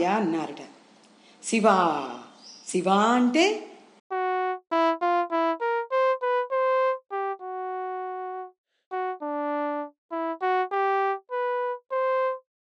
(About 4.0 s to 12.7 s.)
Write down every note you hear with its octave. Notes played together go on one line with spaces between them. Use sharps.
F#4
E4
F4
E4
A#4
C5
B4
C5
G4
F#4
F#4
D4
E4
F#4
G4
B4
C5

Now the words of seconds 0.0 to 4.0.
అన్నారట. శివ శివ అంటే